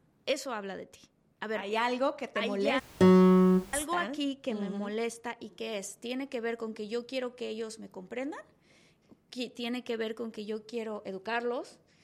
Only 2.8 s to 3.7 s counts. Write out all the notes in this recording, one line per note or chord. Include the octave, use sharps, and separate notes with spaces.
F#3